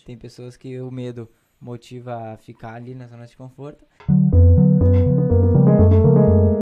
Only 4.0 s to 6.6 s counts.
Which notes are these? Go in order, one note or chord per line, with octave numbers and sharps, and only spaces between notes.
D3 F#3
F2 B3
D3 F#3
F#2 B3
C#3 F3
B3
F#2 A#3
B3
C#3 F3 G3
G#3
F#2 A3
A3
C#3 F3 A#3
G#3
F#2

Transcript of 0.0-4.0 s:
Tem pessoas que o medo motiva a ficar ali na zona de conforto